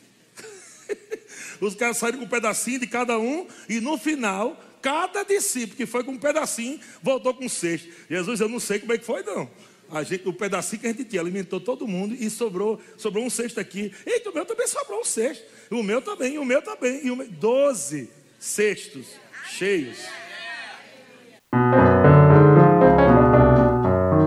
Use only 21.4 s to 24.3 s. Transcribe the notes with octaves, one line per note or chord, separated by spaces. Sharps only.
B2
C4
F#2 B3
D3
G#2
F3
C#2 C4
C#4
B2
D4
C2 D4
B2
F#2
D#3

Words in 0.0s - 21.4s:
Os caras saíram com um pedacinho de cada um, e no final, cada discípulo que foi com um pedacinho, voltou com um cesto. Jesus, eu não sei como é que foi, não. A gente, o pedacinho que a gente tinha alimentou todo mundo e sobrou, sobrou um cesto aqui. Eita, o meu também sobrou um cesto. O meu também, o meu também. E o meu, doze cestos cheios.